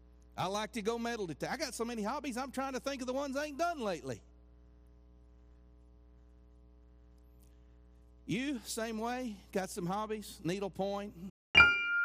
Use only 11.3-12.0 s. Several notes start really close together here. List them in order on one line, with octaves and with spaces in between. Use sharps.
F7 D7 F6